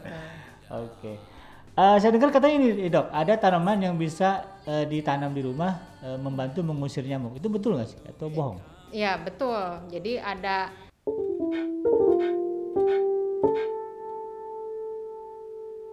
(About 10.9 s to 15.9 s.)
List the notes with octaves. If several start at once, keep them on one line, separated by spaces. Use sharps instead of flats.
A4
G4
F4
E4
A#4
A4
G4
F4
G4
A4